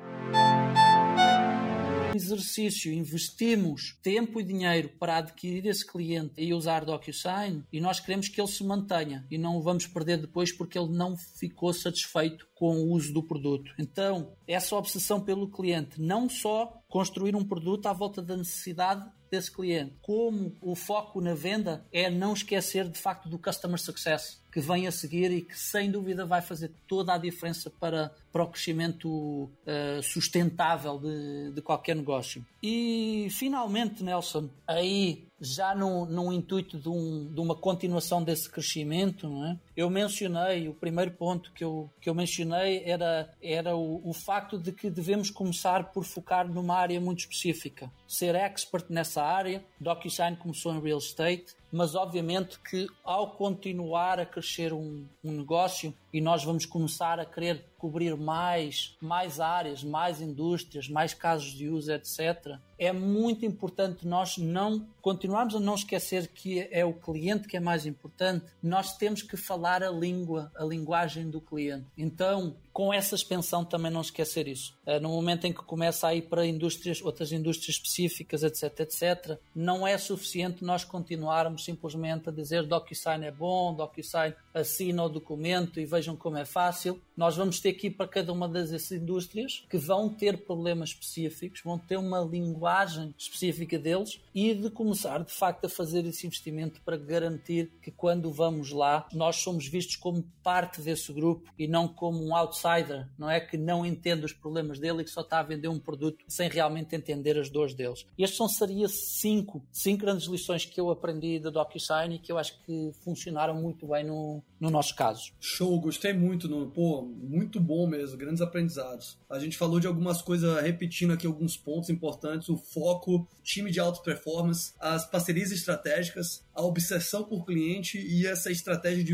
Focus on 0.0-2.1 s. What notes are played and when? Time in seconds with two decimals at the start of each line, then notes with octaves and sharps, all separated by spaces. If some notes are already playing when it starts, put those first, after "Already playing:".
Already playing: C3 F3 A3
0.34 A5
0.76 A#2 F3 A3 C4 A5
1.17 F#5
1.59 F#2 C#3 A3 C#4 A4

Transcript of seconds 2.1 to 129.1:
exercício, investimos tempo e dinheiro para adquirir esse cliente e usar DocuSign e nós queremos que ele se mantenha e não o vamos perder depois porque ele não ficou satisfeito com o uso do produto. Então, essa obsessão pelo cliente, não só construir um produto à volta da necessidade desse cliente, como o foco na venda é não esquecer de facto do customer success que vem a seguir e que sem dúvida vai fazer toda a diferença para, para o crescimento uh, sustentável de, de qualquer negócio. E finalmente, Nelson, aí já no, no intuito de, um, de, uma continuação desse crescimento, é? eu mencionei, o primeiro ponto que eu, que eu mencionei era, era o, o facto de que devemos começar por focar numa área muito específica. Ser expert nessa área, DocuSign começou em real estate, mas obviamente que ao continuar a crescer um, um, negócio e nós vamos começar a querer cobrir mais, mais áreas, mais indústrias, mais casos de uso, etc., é muito importante nós não continuarmos a não esquecer que é o cliente que é mais importante. Nós temos que falar a língua, a linguagem do cliente. Então, com essa expansão também não esquecer isso. Eh, no momento em que começa a ir para indústrias, outras indústrias específicas, etc, etc, não é suficiente nós continuarmos simplesmente a dizer DocuSign é bom, DocuSign assina o documento e vejam como é fácil. Nós vamos ter que ir para cada uma das indústrias que vão ter problemas específicos, vão ter uma linguagem específica deles e de começar de facto a fazer esse investimento para garantir que quando vamos lá nós somos vistos como parte desse grupo e não como um outsider, não é que não entende os problemas dele e que só está a vender um produto sem realmente entender as dores deles. Estes são seria cinco, cinco grandes lições que eu aprendi da DocuSign e que eu acho que funcionaram muito bem no, no nosso caso. Show, gostei muito, no, pô, muito bom mesmo, grandes aprendizados. A gente falou de algumas coisas, repetindo aqui alguns pontos importantes, o foco, time de alta performance, as parcerias estratégicas, a obsessão por cliente e essa estratégia de